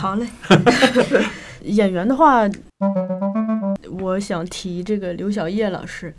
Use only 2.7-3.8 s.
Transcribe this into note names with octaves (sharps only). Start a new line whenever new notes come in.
G3
F#3
F#3
G3
A3
A3
G3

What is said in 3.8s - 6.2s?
我想提这个刘晓烨老师。